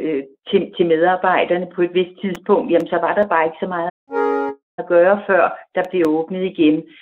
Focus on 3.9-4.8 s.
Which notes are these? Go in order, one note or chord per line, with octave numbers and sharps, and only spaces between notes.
C#4 G#4 A#4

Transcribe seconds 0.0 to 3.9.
til, til medarbejderne på et vist tidspunkt, jamen så var der bare ikke så meget